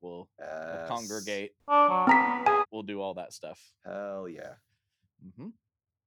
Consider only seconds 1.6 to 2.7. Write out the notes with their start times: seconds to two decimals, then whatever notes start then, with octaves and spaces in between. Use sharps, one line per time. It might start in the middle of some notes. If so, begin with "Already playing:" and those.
1.70 D4
1.89 F#3
2.07 B3 C4 A#5 B6
2.46 G#4 G#5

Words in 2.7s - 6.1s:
We'll do all that stuff. Hell yeah. hmm